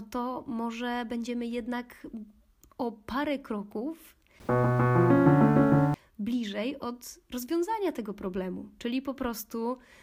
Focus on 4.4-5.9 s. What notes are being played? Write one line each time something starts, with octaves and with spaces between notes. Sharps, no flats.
B2
B2
B2
F3
C#4
D3
A3
C#4
D3